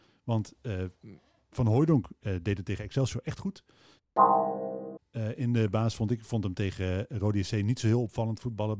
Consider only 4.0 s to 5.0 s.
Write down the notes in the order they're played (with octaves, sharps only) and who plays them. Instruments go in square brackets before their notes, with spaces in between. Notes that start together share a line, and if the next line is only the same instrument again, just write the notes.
[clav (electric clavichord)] C2 C3 D#3 G#3